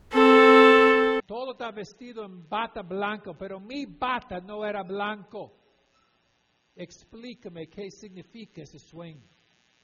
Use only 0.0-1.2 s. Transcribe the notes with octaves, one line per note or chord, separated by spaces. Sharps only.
C4 A4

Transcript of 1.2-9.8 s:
Todo estaba vestido en bata blanca, pero mi bata no era blanco. Explícame qué significa ese sueño.